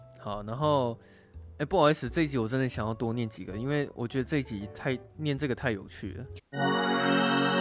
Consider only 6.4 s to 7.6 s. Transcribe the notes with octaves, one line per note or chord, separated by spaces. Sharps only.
C#3 F#3 A#3 C#4 F#6 A#6
E6 G6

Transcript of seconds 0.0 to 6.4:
好，然后，哎，不好意思，这一集我真的想要多念几个，因为我觉得这一集太念这个太有趣了。